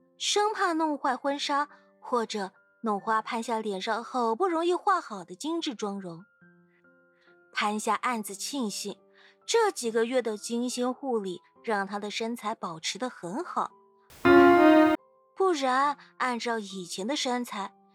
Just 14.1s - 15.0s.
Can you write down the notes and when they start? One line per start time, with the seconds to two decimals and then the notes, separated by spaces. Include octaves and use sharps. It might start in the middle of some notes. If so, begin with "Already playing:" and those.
14.25 C#4 F4
14.57 D#4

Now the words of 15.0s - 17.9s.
不然按照以前的身材，